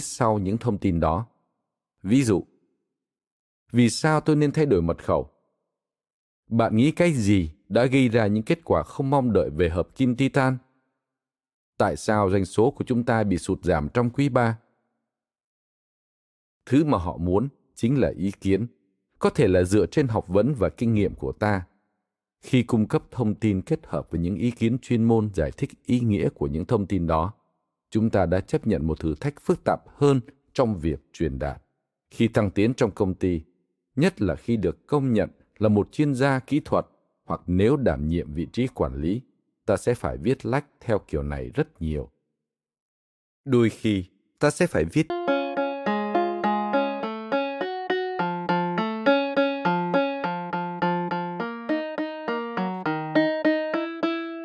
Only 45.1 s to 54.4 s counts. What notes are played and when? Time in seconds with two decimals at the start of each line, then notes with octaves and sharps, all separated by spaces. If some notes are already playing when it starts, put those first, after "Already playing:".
Already playing: F4
45.28 C#4
45.57 C#4
45.86 G#3
46.15 F4
46.44 G#3
46.73 C#4
47.03 A3
47.32 C#4
47.61 F#4
47.90 F#4
48.19 F3
48.49 F3
48.78 A3
49.06 C#4
49.37 C#4
49.65 F3
49.94 C#4
50.24 F3
50.53 F3
50.82 F3
51.11 F3
51.40 A#3
51.69 D#4
51.98 D#4
52.28 A#3
52.57 F#3
52.86 D#3
53.15 D#4
53.45 D#4
53.74 E4
54.03 E4